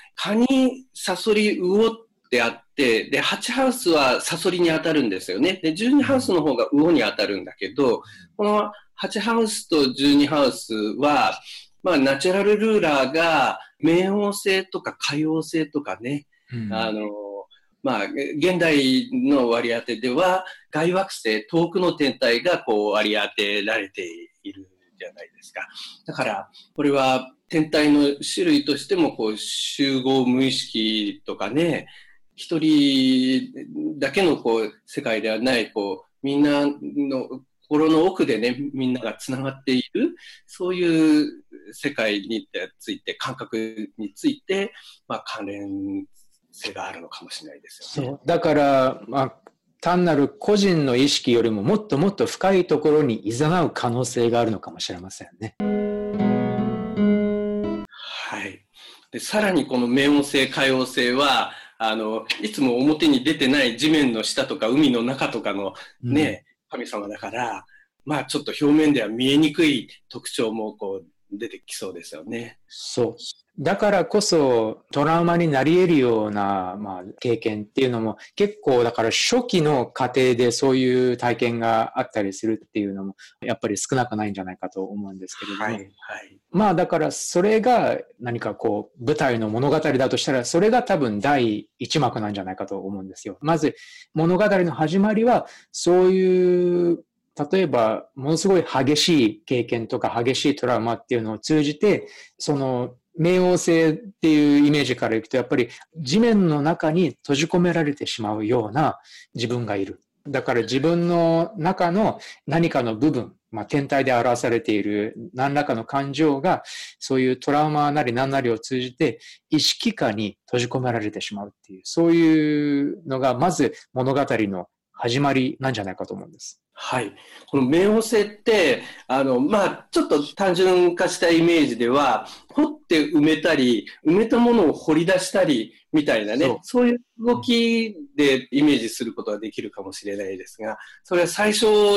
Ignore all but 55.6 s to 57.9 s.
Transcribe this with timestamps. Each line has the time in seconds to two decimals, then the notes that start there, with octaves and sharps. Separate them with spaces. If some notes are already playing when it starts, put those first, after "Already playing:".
Already playing: G#3 B3
56.13 A3
56.19 B2 F#3 G#3 B3
56.58 A3
56.97 G#3
57.64 E4